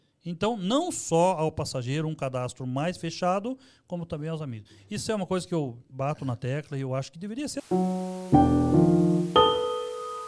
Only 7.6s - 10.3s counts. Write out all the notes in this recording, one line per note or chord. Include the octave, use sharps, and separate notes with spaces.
F#3
E1 D4 G5
D#3 F3
A4 B4 A5 D#6 G7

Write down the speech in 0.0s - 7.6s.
Então, não só ao passageiro um cadastro mais fechado, como também aos amigos. Isso é uma coisa que eu bato na tecla e eu acho que deveria ser